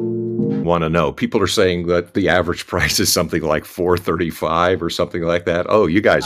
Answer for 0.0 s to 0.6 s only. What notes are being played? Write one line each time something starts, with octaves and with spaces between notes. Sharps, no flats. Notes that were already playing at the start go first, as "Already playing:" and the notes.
Already playing: A#2 F3 A3
C3 D#3 G#3